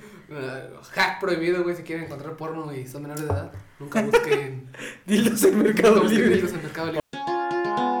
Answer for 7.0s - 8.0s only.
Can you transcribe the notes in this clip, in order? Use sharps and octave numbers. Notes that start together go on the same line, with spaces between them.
C#4
F4
F4
G#3
B3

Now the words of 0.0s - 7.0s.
Eh, hack prohibido, güey, si quieren encontrar porno y son menores de edad. Nunca busquen Dildos en Mercado Libre. dildos en Mercado Libre.